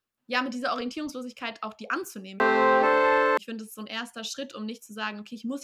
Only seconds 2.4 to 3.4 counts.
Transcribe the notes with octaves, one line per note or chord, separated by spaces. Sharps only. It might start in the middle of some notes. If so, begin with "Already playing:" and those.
Already playing: A3 C4 G4 C5
D4 A4 C5 A5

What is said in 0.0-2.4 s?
ja, mit dieser Orientierungslosigkeit auch die anzunehmen?